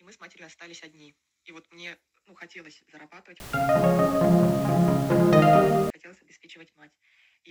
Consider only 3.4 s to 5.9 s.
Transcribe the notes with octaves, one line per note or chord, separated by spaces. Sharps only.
C#3 F5
D#5
F3 G#3
C#5
C#3 D#5
F3 G#3
C#3
F3 G#3
C#3
F3 G#3
D#3 D#5
F5
G3 A#3 D#5